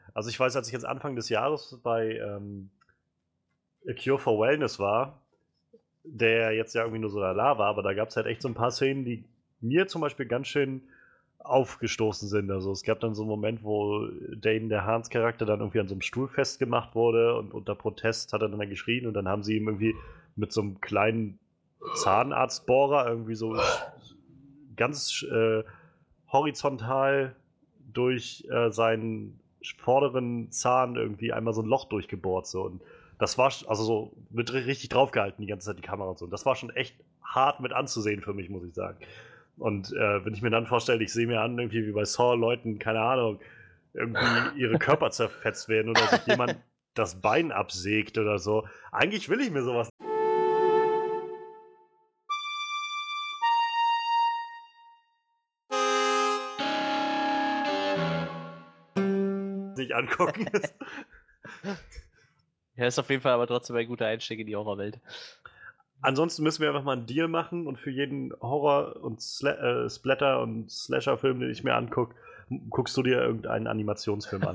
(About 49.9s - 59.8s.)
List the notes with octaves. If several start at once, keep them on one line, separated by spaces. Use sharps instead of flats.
F#4 A4
D6
A#5
C4 G#4
C#4 D#4 G#5
D4 G4
E2 C#4
G3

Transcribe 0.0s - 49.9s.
also ich weiß, als ich jetzt Anfang des Jahres bei ähm, A Cure for Wellness war, der jetzt ja irgendwie nur so da war, aber da gab es halt echt so ein paar Szenen, die mir zum Beispiel ganz schön aufgestoßen sind. Also es gab dann so einen Moment, wo Dane, der Hans Charakter, dann irgendwie an so einem Stuhl festgemacht wurde und unter Protest hat er dann da geschrien und dann haben sie ihm irgendwie mit so einem kleinen Zahnarztbohrer irgendwie so ganz äh, horizontal durch äh, seinen vorderen Zahn irgendwie einmal so ein Loch durchgebohrt so und das war also so mit richtig draufgehalten die ganze Zeit die Kamera und so. Und das war schon echt hart mit anzusehen für mich, muss ich sagen. Und äh, wenn ich mir dann vorstelle, ich sehe mir an, irgendwie wie bei Saw Leuten, keine Ahnung, irgendwie ihre Körper zerfetzt werden oder sich jemand das Bein absägt oder so. Eigentlich will ich mir sowas